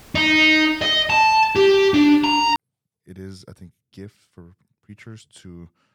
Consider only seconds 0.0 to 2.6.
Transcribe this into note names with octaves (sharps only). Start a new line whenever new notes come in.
D#4
D#5
A5
G4
D4
A#5